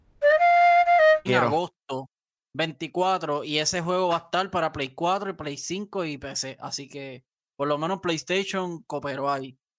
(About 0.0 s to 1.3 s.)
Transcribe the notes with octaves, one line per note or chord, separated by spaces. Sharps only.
D5
D#5
F5
F5
D#5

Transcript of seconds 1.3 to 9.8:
en agosto 24 y ese juego va a estar para Play 4 y Play 5 y PC, así que por lo menos PlayStation cooperó ahí.